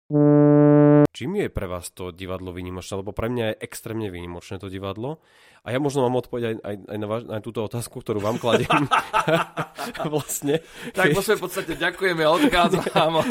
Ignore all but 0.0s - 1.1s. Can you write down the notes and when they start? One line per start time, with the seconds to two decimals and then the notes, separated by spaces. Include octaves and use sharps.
0.13 D3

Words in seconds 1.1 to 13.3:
Čím je pre vás to divadlo výnimočné? Lebo pre mňa je extrémne výnimočné to divadlo. A ja možno mám odpovedať aj, aj, aj na, vaš, na túto otázku, ktorú vám kladiem. vlastne. Tak vo svojej podstate ďakujeme a odchádzam.